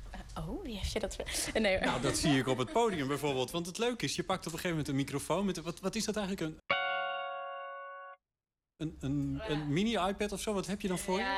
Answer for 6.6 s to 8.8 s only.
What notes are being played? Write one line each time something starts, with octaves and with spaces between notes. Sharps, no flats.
C#5 F5 F#5